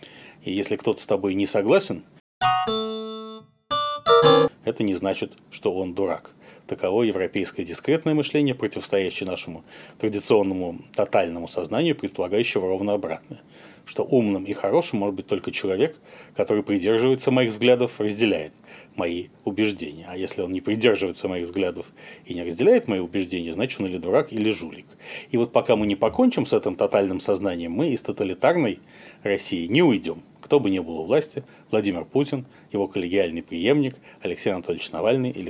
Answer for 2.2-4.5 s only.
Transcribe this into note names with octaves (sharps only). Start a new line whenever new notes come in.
F#5 A#5 C6 C#6 D#6
A3
D4
A#4 D5 E5
D#3 E3 C4 C#4 D6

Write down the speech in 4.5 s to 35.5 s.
это не значит, что он дурак. Таково европейское дискретное мышление, противостоящее нашему традиционному тотальному сознанию, предполагающего ровно обратное. Что умным и хорошим может быть только человек, который придерживается моих взглядов, разделяет мои убеждения. А если он не придерживается моих взглядов и не разделяет мои убеждения, значит он или дурак, или жулик. И вот пока мы не покончим с этим тотальным сознанием, мы из тоталитарной России не уйдем. Кто бы ни был у власти, Владимир Путин, его коллегиальный преемник, Алексей Анатольевич Навальный или